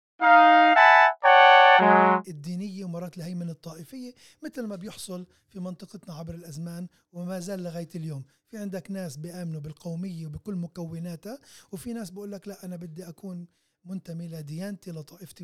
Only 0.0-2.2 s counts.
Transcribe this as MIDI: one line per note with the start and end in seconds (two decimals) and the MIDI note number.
0.22 0.74 63
0.22 0.74 77
0.76 1.08 76
0.76 1.08 78
0.76 1.08 80
0.76 1.08 81
0.76 1.08 83
1.24 1.77 73
1.24 1.77 74
1.24 1.77 78
1.24 1.77 79
1.24 1.77 81
1.79 2.16 54
1.79 2.16 56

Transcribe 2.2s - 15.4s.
الدينية ومرات الهيمنة الطائفية مثل ما بيحصل في منطقتنا عبر الأزمان وما زال لغاية اليوم. في عندك ناس بيأمنوا بالقومية وبكل مكوناتها وفي ناس بقول لك لا أنا بدي أكون منتمي لديانتي لطائفتي